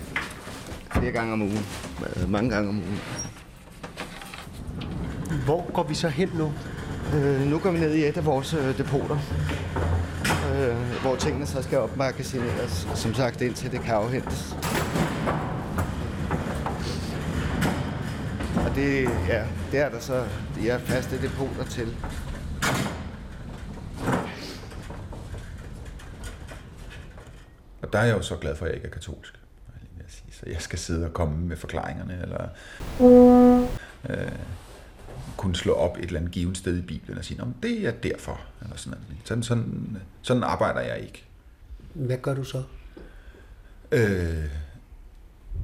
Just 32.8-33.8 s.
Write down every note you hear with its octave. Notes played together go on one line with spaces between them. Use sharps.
B3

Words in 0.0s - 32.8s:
flere gange om ugen. Øh, mange gange om ugen. Hvor går vi så hen nu? Øh, nu går vi ned i et af vores øh, depoter, øh, hvor tingene så skal opmagasineres, som sagt indtil det kan afhentes. Og det, ja, det er der så de er faste depoter til. Og der er jeg jo så glad for, at jeg ikke er katolsk. jeg sige. Så jeg skal sidde og komme med forklaringerne, eller